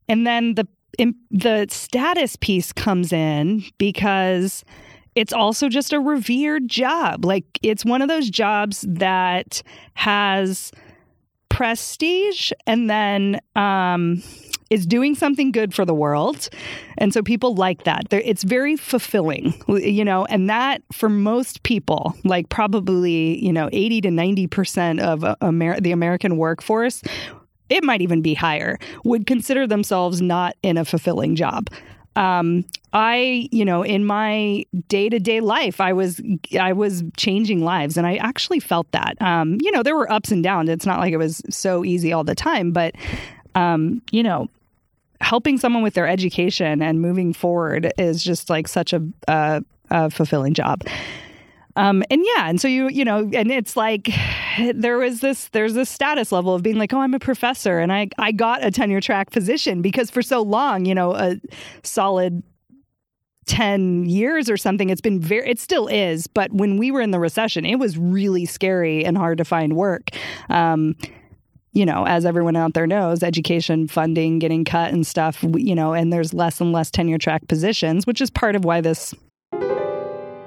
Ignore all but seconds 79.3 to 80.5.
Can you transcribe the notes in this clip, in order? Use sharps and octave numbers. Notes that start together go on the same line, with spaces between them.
F4 G#4
G4 B4
G#4 C5
B4 D5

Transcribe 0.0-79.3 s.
And then the, the status piece comes in because it's also just a revered job. Like it's one of those jobs that has prestige and then um, is doing something good for the world. And so people like that. They're, it's very fulfilling, you know, and that for most people, like probably, you know, 80 to 90% of Amer- the American workforce, it might even be higher, would consider themselves not in a fulfilling job um, I, you know, in my day to day life, I was I was changing lives, and I actually felt that. Um, you know, there were ups and downs. It's not like it was so easy all the time, but um, you know, helping someone with their education and moving forward is just like such a, a, a fulfilling job. Um, and yeah, and so you, you know, and it's like there was this, there's this status level of being like, oh, I'm a professor, and I, I got a tenure track position because for so long, you know, a solid 10 years or something it's been very it still is. But when we were in the recession it was really scary and hard to find work. Um, you know, as everyone out there knows, education funding getting cut and stuff, you know, and there's less and less tenure track positions, which is part of why this